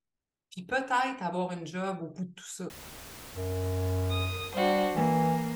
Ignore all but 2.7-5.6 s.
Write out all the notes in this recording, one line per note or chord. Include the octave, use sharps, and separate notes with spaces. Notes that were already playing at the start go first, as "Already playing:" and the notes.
F#2
D#6
G3 D4 F#4 C5
E3 A#3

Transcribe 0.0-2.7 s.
puis peut-être avoir une job au bout de tout ça.